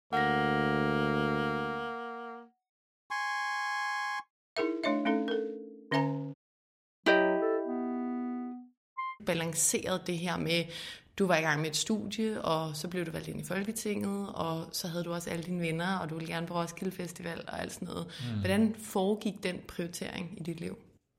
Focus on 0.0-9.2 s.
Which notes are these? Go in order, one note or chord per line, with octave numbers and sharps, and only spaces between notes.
D2 A#3 F#5 A#6
G#5 C6 C#6
D#4 E4 G#4 A#4 E5
A3 D4 C#5 D#5 E5
A3 C#4 D#4 A4
A4 A#4
D3 C#4 C5 E5 G#5 A#5
F#3 E4 G4 D#5
A4
B3
C6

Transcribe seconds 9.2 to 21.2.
balancerede det her med, du var i gang med et studie, og så blev du valgt ind i Folketinget, og så havde du også alle dine venner, og du ville gerne på Roskilde Festival og alt sådan noget. Mm. Hvordan foregik den prioritering i dit liv?